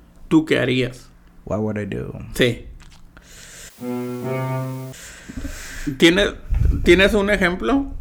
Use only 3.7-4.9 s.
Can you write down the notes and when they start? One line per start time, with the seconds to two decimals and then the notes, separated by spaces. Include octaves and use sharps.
3.82 B2
4.23 C3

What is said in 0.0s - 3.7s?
¿Tú qué harías? What would I do? Sí.